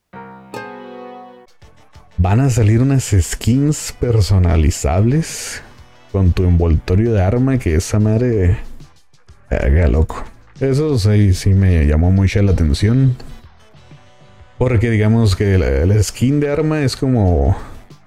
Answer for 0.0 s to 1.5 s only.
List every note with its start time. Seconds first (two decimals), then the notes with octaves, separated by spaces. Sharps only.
0.13 C2 A#4
0.54 B3 F#4 G#4 C5 A5